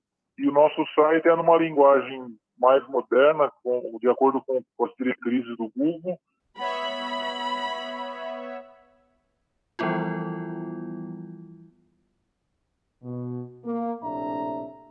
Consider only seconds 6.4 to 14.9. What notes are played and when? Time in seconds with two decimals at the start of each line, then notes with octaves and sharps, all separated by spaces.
6.58 B3 C#5 E5 B5
9.79 E3 F3 G3 B3 E4 F4
13.03 B2
13.65 A#3
14.02 A#1 A2 C3 D4 E5 A#5